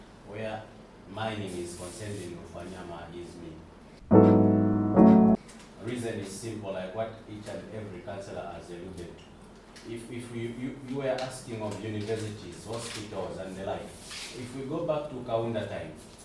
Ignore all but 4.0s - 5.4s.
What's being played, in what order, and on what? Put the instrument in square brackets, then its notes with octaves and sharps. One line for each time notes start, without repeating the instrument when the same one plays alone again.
[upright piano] G#2 F#3 B3 E4 A4
A1 A2 F#3 A3 E4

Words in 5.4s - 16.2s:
Reason is simple, like what each and every councillor has alluded to. If, if you, you, you were asking of universities, hospitals and the like, if we go back to Kaunda time,